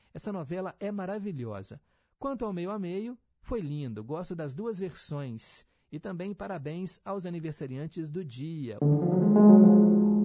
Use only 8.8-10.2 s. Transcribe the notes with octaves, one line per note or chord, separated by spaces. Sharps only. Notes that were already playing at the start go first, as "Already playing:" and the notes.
D3
D#3
F3
F#3
G#3
G#3
F#3
F3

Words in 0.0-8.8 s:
Essa novela é maravilhosa. Quanto ao meio a meio, foi lindo. Gosto das duas versões. E também parabéns aos aniversariantes do dia.